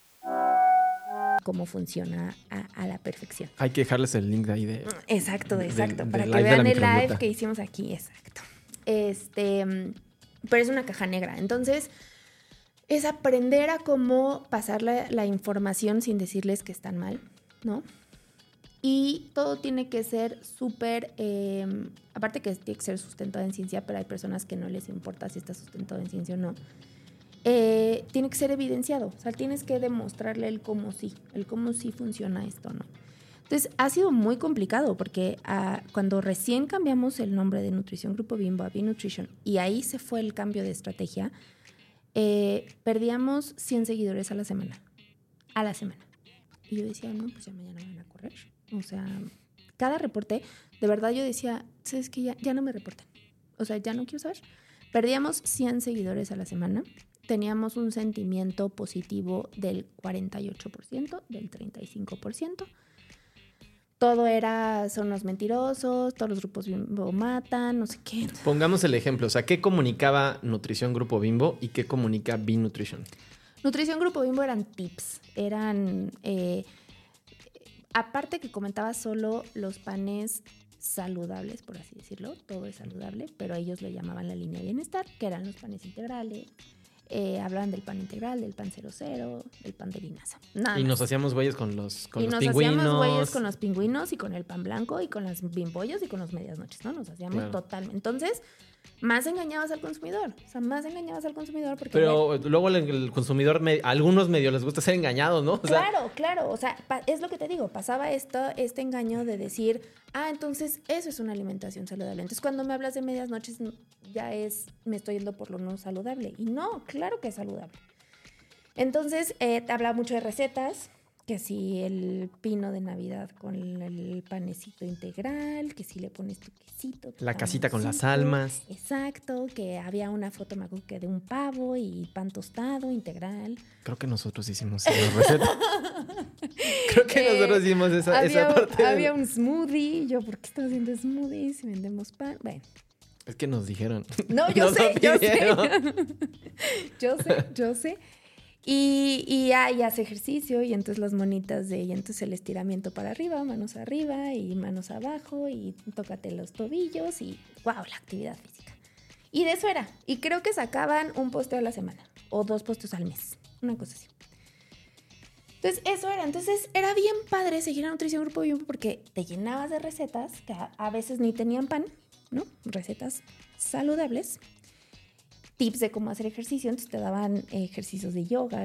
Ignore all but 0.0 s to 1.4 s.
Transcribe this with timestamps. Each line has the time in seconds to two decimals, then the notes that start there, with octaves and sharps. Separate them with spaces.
0.24 G3 C4 E4 F#5
1.07 G#3 G5